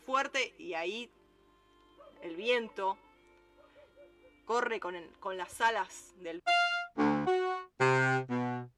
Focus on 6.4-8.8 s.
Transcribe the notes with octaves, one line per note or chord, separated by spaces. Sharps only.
F5
D2
F#4
C3
B2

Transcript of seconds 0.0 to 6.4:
fuerte y ahí el viento corre con, con las alas del